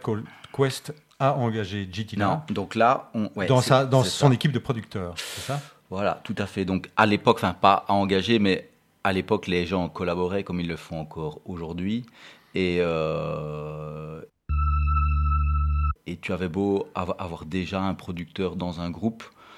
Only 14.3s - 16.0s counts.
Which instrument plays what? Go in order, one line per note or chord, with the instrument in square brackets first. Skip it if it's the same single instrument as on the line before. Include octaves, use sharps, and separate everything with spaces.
[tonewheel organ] D2 E6